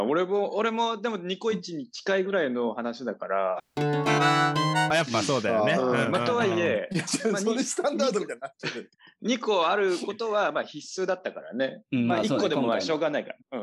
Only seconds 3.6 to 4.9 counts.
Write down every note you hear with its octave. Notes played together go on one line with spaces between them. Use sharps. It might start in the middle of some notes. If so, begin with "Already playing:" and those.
D3 A4
C#4
D3 A3 F4 B4 G5
E3 F#5 E6
D#3 C5 B5 C6
F#5 A#5